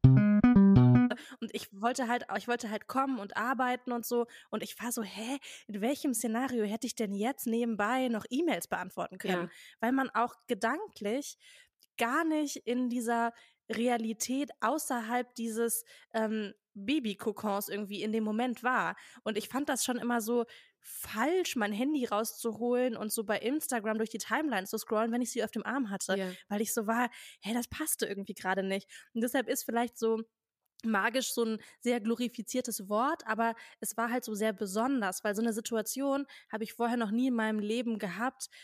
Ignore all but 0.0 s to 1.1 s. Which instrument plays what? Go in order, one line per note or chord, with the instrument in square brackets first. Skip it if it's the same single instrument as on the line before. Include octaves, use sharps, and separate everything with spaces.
[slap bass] C3
G#3
B3
G3
B2
B3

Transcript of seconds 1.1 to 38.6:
rede. Und ich wollte halt, ich wollte halt kommen und arbeiten und so. Und ich war so, hä, in welchem Szenario hätte ich denn jetzt nebenbei noch E-Mails beantworten können? Weil man auch gedanklich gar nicht in dieser Realität außerhalb dieses ähm, Babykokons irgendwie in dem Moment war. Und ich fand das schon immer so falsch, mein Handy rauszuholen und so bei Instagram durch die Timeline zu scrollen, wenn ich sie auf dem Arm hatte, ja. weil ich so war, hä, das passte irgendwie gerade nicht. Und deshalb ist vielleicht so magisch so ein sehr glorifiziertes Wort, aber es war halt so sehr besonders, weil so eine Situation habe ich vorher noch nie in meinem Leben gehabt,